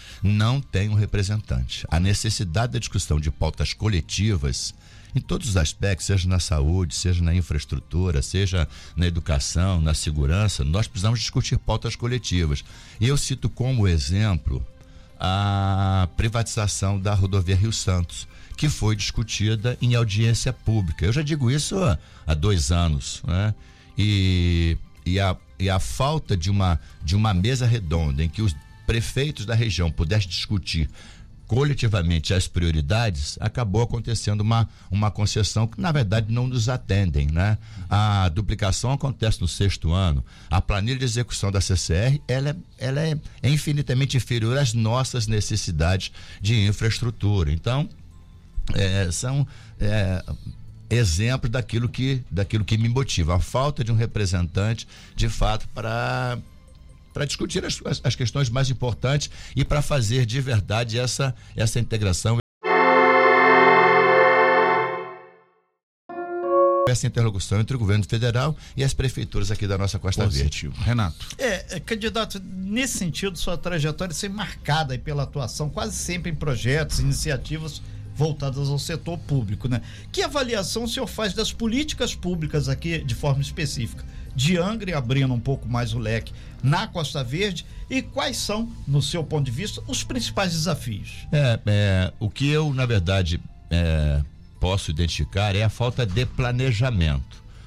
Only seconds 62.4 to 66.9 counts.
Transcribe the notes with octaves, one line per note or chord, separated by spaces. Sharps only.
C3 F3 F#4 A4 A5 C6
F4
C#5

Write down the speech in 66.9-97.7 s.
essa interlocução entre o governo federal e as prefeituras aqui da nossa Costa Positivo. Verde. Renato. É, é, candidato, nesse sentido, sua trajetória ser marcada pela atuação quase sempre em projetos, iniciativas voltadas ao setor público, né? Que avaliação o senhor faz das políticas públicas aqui de forma específica? De Angra, abrindo um pouco mais o leque na Costa Verde e quais são, no seu ponto de vista, os principais desafios? É, é o que eu, na verdade, é, posso identificar é a falta de planejamento,